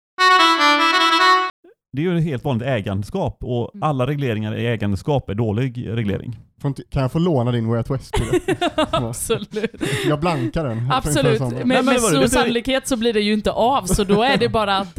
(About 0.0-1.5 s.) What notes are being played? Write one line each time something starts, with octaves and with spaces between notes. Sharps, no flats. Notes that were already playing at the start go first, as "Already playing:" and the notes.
F#4
F#4
E4
D4
E4
F#4
E4
E4
F#4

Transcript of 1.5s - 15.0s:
Det är ju ett helt vanligt ägandeskap och Mm. alla regleringar i ägandeskap är dålig reglering. Kan jag få låna din Way Out West? Absolut. Jag blankar den. Absolut. Med, men med det det. stor Det sannolikhet så blir det ju inte av, så då är det bara att...